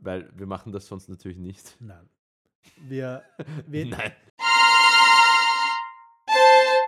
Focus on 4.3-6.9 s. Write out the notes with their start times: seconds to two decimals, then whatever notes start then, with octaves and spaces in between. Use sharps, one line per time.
4.43 A#5 C6 F6
6.30 C5 A5